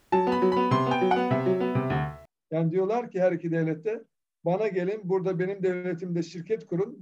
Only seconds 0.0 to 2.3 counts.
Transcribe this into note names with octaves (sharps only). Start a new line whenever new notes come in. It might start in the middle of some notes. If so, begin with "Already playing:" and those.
F#3 A5
B3
B5
F#3
B3 B5
C3 C6
B3 G5
F#3
F#5
B3
C3 E5
F#3
B3
C3
D2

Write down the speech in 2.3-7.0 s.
Yani diyorlar ki her iki devlette bana gelin burada benim devletimde şirket kurun.